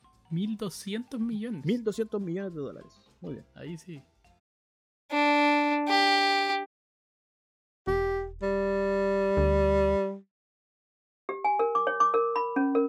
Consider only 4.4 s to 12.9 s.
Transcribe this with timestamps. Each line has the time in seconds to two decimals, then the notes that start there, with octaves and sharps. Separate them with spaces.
5.12 D4
5.88 G4
7.87 E1 G4
8.43 G3
9.37 D2
11.29 G4
11.44 G#5
11.59 A#4
11.75 D6
11.87 C#5
12.00 D6
12.14 A#4
12.36 B5
12.56 C#4
12.75 A#4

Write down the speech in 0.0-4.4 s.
Mil doscientos millones. 1.200 millones de dólares. Muy bien. Ahí sí.